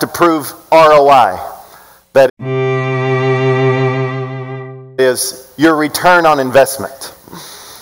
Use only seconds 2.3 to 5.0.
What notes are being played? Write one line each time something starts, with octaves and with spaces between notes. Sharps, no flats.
C3 G4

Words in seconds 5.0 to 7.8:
is, your return on investment.